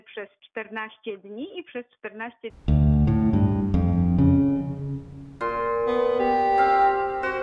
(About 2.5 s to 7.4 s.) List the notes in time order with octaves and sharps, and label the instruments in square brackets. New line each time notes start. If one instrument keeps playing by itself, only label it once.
[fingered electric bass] D2
A2
G2
F2
C#3
[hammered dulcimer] A#2 C6
[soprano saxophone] B3
G4
[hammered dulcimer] C4 F5
[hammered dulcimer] F#4 [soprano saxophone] C5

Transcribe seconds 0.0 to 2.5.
przez 14 dni i przez 14